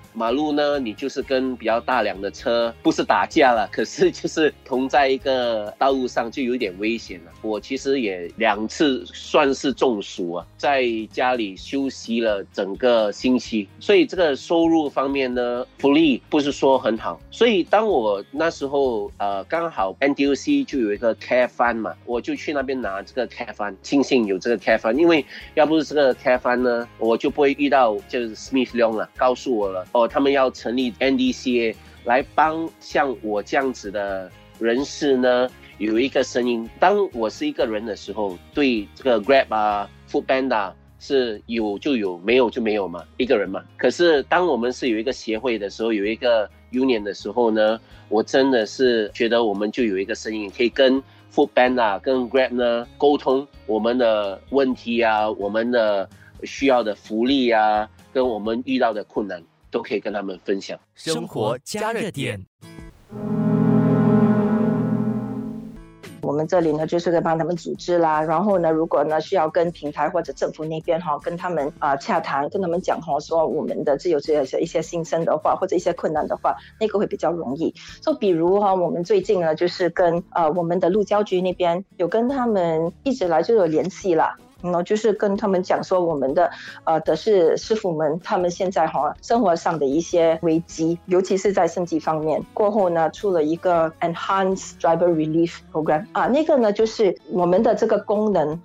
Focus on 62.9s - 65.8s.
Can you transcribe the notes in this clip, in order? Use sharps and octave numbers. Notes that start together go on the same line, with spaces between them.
B2 E3 G#3 A3 C4